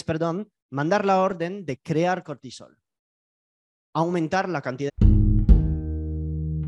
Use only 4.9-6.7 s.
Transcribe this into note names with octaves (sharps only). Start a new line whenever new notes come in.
D#1 G#2
D#2 D#3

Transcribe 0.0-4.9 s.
perdón, mandar la orden de crear cortisol aumentar la cantidad